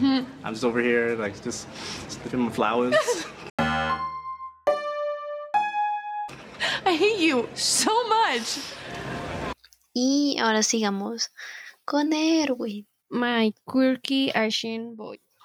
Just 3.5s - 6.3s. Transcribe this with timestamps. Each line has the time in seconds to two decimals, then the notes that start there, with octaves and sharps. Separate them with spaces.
3.59 D#2
3.89 C6
4.67 D5
5.54 G#5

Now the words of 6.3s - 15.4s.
I hate you so much. Y ahora sigamos con Erwin. My quirky Asian boy.